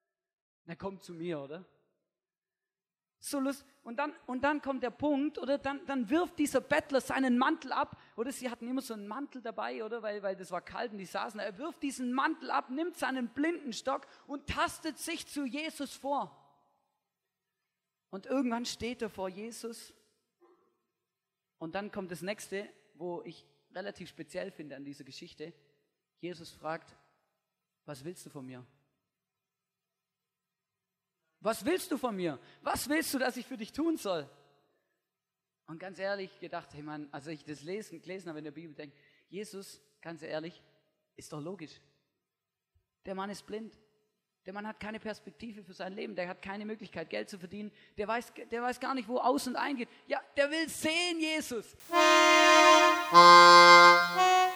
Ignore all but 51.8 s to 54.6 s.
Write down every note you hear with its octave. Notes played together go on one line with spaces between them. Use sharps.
D#4 F4
F3 C6
F#4